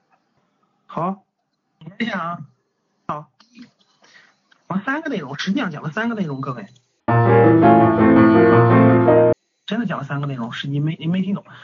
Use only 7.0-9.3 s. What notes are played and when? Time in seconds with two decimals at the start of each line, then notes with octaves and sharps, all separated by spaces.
7.08 A#2
7.25 G3 A#3 C#4
7.44 E3
7.62 A3 C#4 F4
7.80 A2
7.98 E3 A3 C4
8.16 A2
8.34 F3 A#3
8.52 A#2
8.70 F3 A3 C4
8.88 F3
9.06 A#3 D#4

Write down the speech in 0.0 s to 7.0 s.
好，连一下啊，好，我三个内容，实际上讲了三个内容，各位